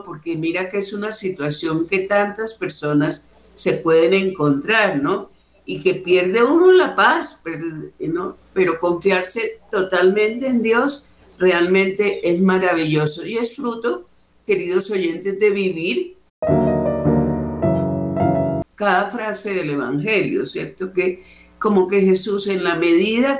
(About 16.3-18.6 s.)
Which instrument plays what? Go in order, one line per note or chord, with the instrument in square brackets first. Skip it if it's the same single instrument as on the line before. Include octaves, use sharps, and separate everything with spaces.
[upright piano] D#5
D#2 D3 F#3 A#3 E5
D#5
D5
D#2 D3 F#3 A#3
F#2 C#3 E3 E5
E5
F#2 C#3 E3 F5
E5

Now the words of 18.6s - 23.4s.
cada frase del Evangelio, ¿cierto? Que como que Jesús en la medida